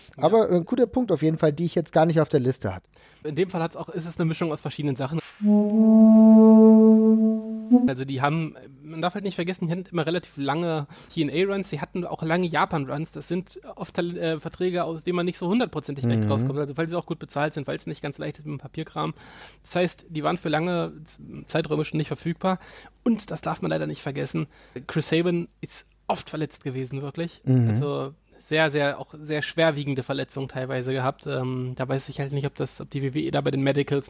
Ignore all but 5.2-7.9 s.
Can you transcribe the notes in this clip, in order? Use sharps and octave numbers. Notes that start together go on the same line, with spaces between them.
G#3
A3
B3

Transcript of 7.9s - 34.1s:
Also die haben, man darf halt nicht vergessen, die hatten immer relativ lange TNA-Runs. Die hatten auch lange Japan-Runs. Das sind oft äh, Verträge, aus denen man nicht so hundertprozentig mhm. recht rauskommt. Also weil sie auch gut bezahlt sind, weil es nicht ganz leicht ist mit dem Papierkram. Das heißt, die waren für lange Zeiträume schon nicht verfügbar. Und das darf man leider nicht vergessen. Chris Sabin ist oft verletzt gewesen, wirklich. Mhm. Also sehr, sehr, auch sehr schwerwiegende Verletzungen teilweise gehabt. Ähm, da weiß ich halt nicht, ob das, ob die WWE da bei den Medicals